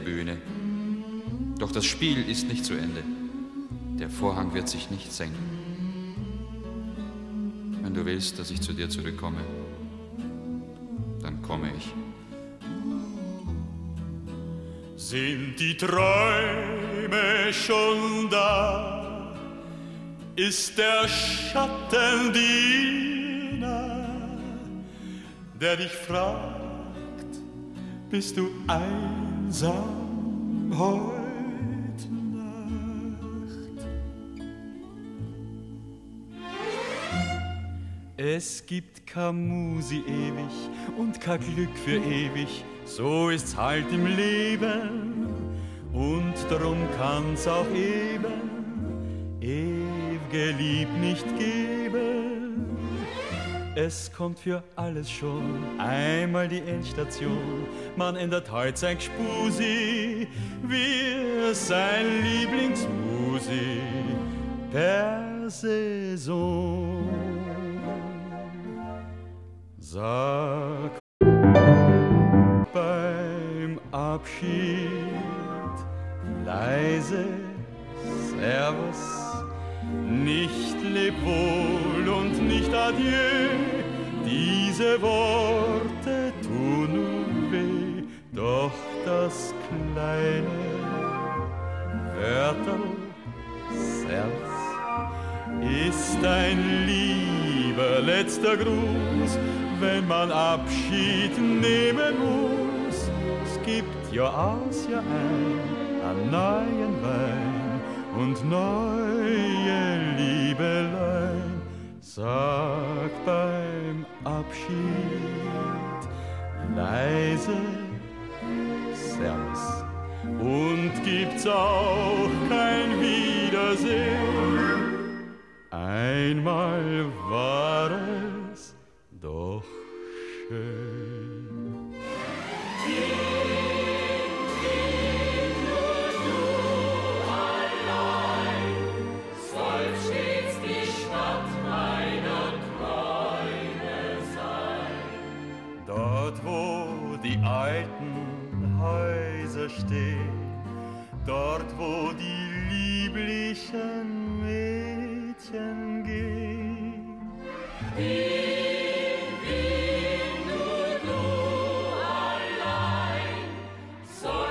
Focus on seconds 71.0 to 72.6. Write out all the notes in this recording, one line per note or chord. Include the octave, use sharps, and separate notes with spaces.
A1 G4
G2
D5
D3
G3
A1
G2